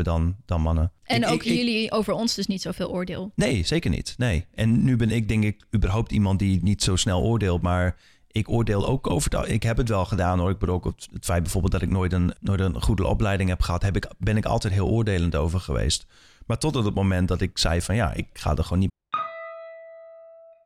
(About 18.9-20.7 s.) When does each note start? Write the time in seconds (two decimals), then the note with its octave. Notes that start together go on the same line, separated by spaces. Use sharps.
19.14 E5 D#6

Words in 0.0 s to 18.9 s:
dan, dan mannen. En Ik- ook ik- ik- jullie over ons dus niet zoveel oordeel. Nee, zeker niet. Nee. En nu ben ik denk ik überhaupt iemand die niet zo snel oordeelt. Maar ik oordeel ook over het... Ik heb het wel gedaan hoor. Ik bedoel ook het, het feit bijvoorbeeld dat ik nooit een, nooit een goede opleiding heb gehad... Heb ik, ben ik altijd heel oordelend over geweest. Maar tot op het moment dat ik zei van ja, ik ga er gewoon niet